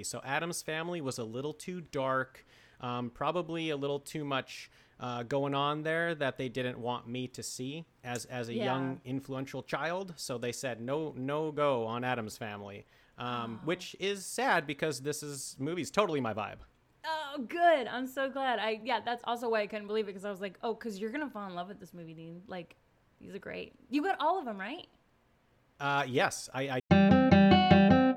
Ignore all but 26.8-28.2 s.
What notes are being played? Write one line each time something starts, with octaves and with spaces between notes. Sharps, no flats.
G3
C4
G3
F#4
G3
C4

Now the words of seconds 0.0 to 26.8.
So Addams Family was a little too dark, um, probably a little too much uh, going on there that they didn't want me to see as as a Yeah. young influential child. So they said no no go on Addams Family, um, which is sad because this is movie's totally my vibe. Oh, good. I'm so glad. I yeah, that's also why I couldn't believe it because I was like, oh, because you're gonna fall in love with this movie, Dean. Like, these are great. You got all of them, right? Uh, yes, I, I